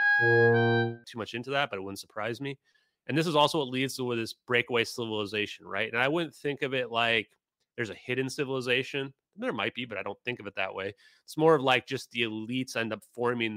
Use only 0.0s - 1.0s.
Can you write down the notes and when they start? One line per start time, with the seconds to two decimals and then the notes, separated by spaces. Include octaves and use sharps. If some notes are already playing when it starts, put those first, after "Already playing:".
Already playing: G#5
0.21 A#2
0.54 G5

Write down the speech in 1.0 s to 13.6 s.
too much into that, but it wouldn't surprise me. And this is also what leads to this breakaway civilization, right? And I wouldn't think of it like there's a hidden civilization. There might be, but I don't think of it that way. It's more of like just the elites end up forming